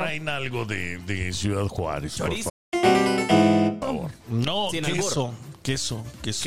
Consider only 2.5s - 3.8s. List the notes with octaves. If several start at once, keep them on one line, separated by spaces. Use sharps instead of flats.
F4
B2 G3 C4 F#4
G4
B4
A4
G#2 E3 G#3 B3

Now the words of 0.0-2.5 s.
traen algo de, de Ciudad Juárez, ¿Chorizo?